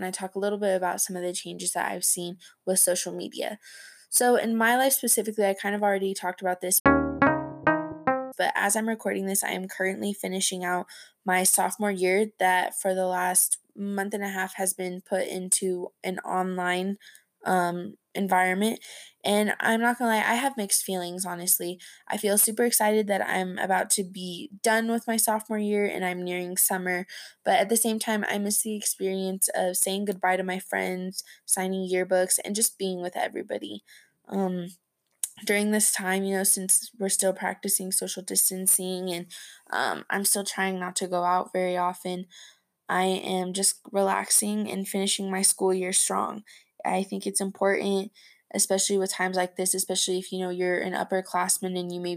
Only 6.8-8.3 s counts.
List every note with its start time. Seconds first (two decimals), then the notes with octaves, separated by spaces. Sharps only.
6.86 D#2 C#4
7.22 C#4
7.26 C#3 D#4
7.67 E3 D#4
8.07 C4